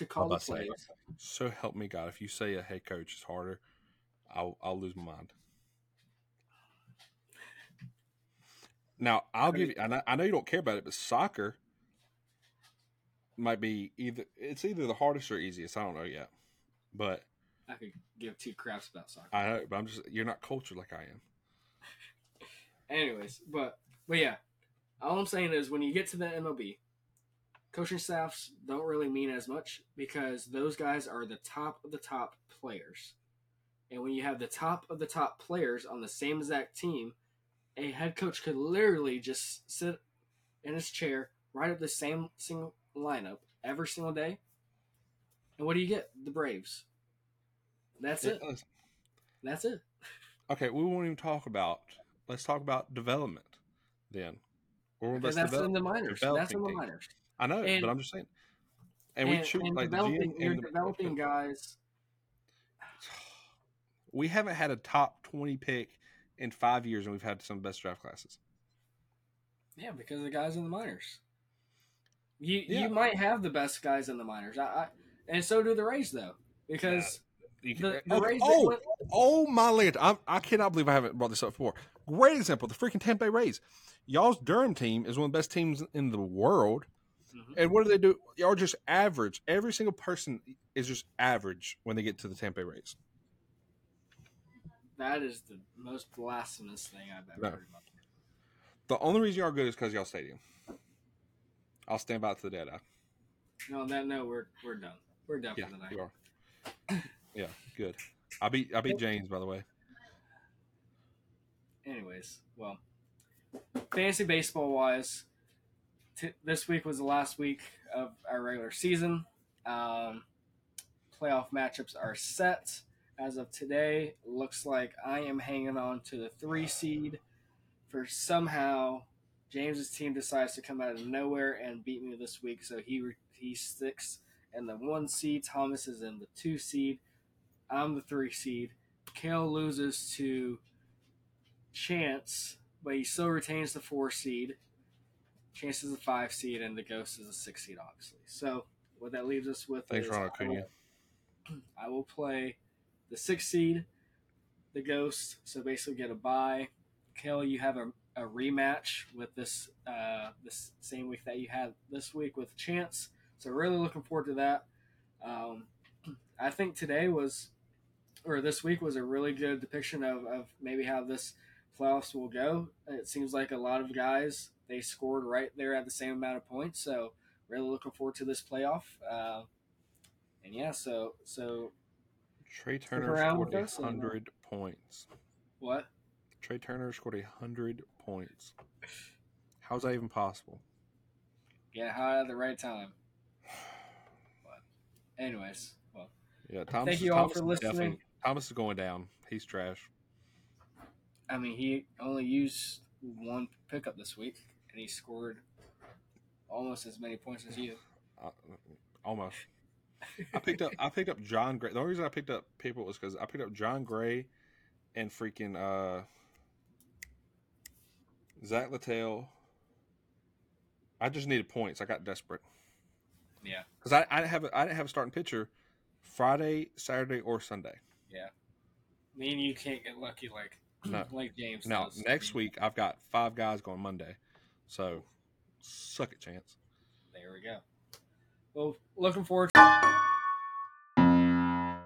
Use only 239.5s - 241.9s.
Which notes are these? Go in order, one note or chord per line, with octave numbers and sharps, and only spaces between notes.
G#5 C6 D6 F#6 A6
C#6
F2